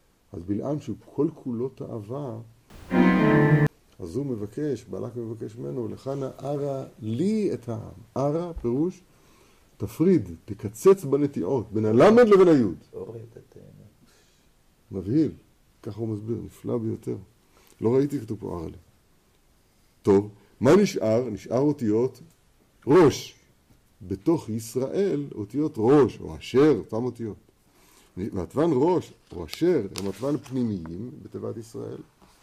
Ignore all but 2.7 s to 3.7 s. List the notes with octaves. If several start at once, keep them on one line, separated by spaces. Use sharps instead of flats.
F#3 G3 B3 C4 D#4 F4
D3 D#3 A3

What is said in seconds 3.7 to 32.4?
אז הוא מבקש, בלק מבקש ממנו, לך נערה לי את העם. ערה פירוש תפריד, תקצץ בנטיעות, בין הלמד לבין היוד. תתן. מבהיל, ככה הוא מסביר, נפלא ביותר. לא ראיתי כתוב פה ערה לי. טוב, מה נשאר? נשאר אותיות ראש. בתוך ישראל אותיות ראש, או אשר, אותם אותיות. ועטבן ראש, או אשר, הם עטבן פנימיים בתיבת ישראל,